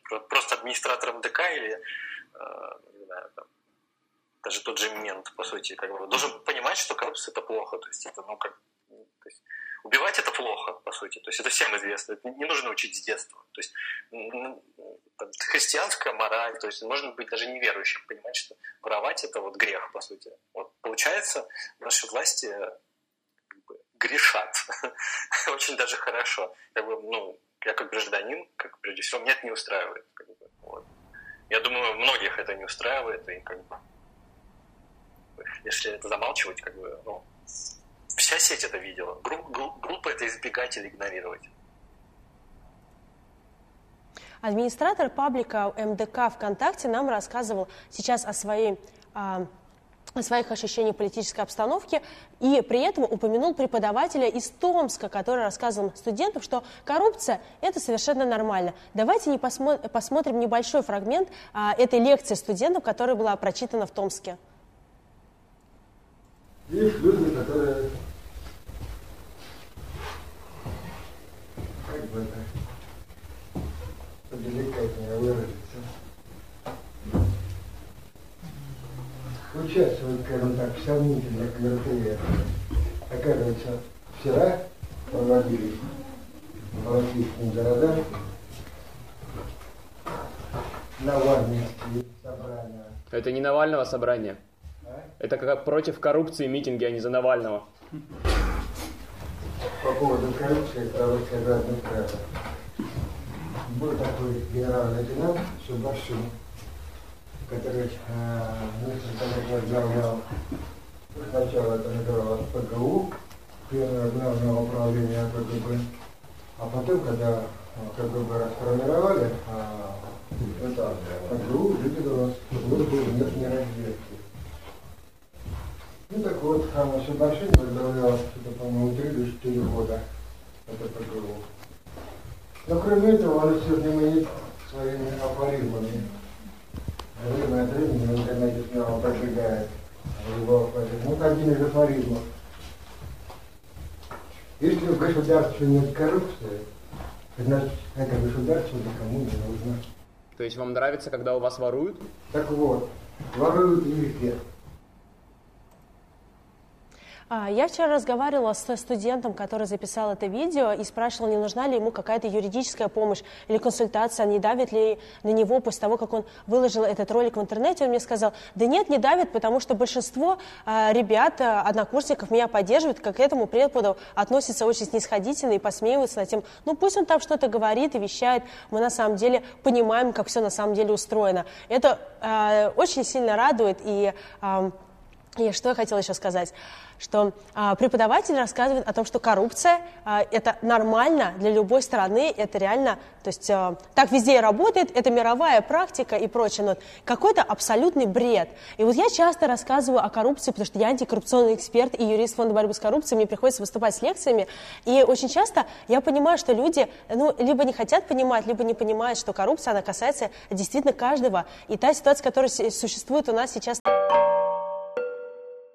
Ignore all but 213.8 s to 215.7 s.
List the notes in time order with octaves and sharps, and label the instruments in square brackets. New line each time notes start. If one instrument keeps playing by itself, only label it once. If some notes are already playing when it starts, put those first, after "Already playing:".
[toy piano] B4 D5 G5 D6
D5 A#5 C#6
B4